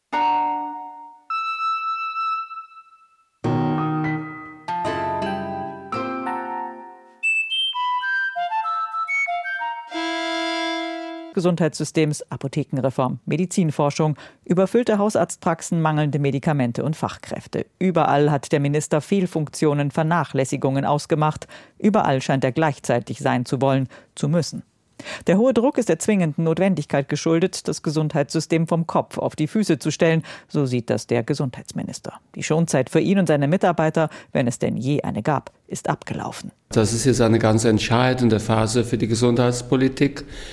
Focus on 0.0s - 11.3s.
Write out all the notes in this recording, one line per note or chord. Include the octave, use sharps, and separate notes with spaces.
D4 F#5 A#5
E6
B2 D#3 C#5
D#6
B6
F3 A5
F#2 C#3 C4 E4 F4 A4 D#5
G3 E4 G5
A#3 C4 F4 G4 C5 E6
F#5 A5 A#5
E7
G7
B5
G6
F5
A5
E6
E6
C#7
F5
G6
A#5
E4 F5